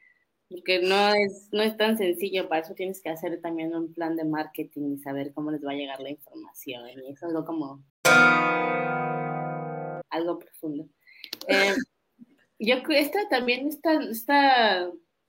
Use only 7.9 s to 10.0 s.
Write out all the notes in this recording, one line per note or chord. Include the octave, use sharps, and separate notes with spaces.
D#3 F3 B3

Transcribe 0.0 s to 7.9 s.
porque no es, no es tan sencillo, para eso tienes que hacer también un plan de marketing y saber cómo les va a llegar la información, y es algo como